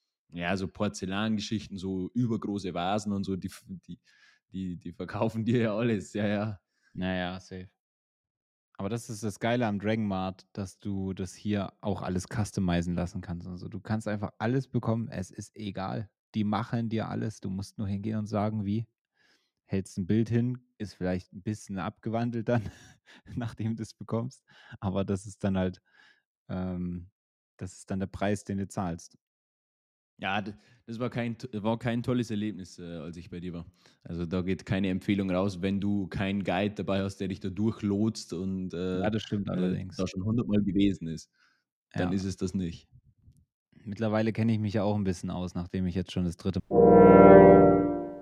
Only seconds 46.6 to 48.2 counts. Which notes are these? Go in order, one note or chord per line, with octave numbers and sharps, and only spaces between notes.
A#1 G2 D#3 G3 F4 A#4